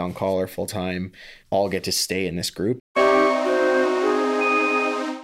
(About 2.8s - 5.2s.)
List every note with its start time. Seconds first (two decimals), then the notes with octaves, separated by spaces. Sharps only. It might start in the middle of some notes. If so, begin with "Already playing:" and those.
2.96 C4 D#4 G4 D5 E5 C#6
3.46 F#4 C5
4.02 G#4
4.41 D#6